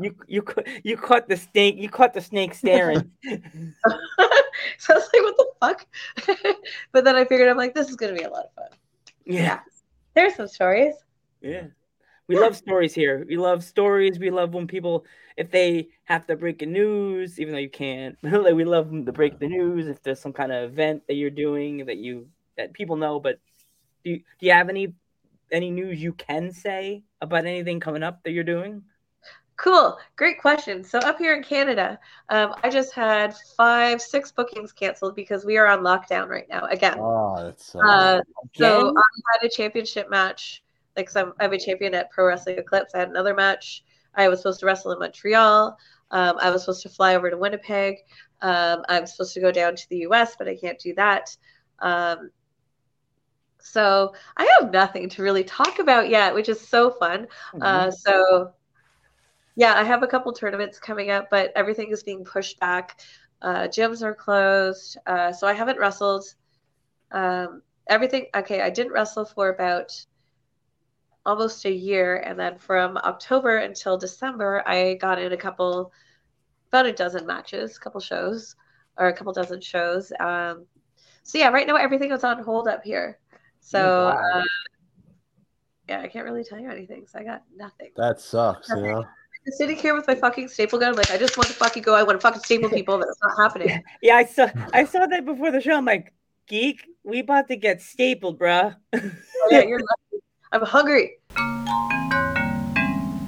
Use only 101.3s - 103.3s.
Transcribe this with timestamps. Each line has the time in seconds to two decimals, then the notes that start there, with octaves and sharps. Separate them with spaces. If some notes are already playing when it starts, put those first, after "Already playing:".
101.36 C#3 A#3 D6
101.67 G#5 A#5 C6
101.90 E3 C4 G#5
102.11 E2 G#2 C#5 C6 F#6
102.36 D3 G3 A#3
102.76 E3 G3 G#3 C4 C#4